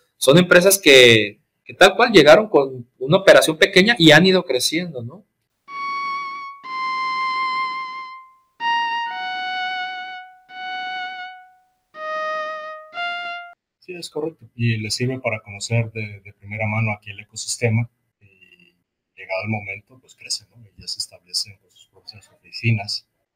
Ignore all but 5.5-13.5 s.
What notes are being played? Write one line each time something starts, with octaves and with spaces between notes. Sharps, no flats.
C#6
C6
A#5
F#5
F#5
D#5
F5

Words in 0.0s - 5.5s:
son empresas que, tal cual llegaron con una operación pequeña y han ido creciendo, ¿no?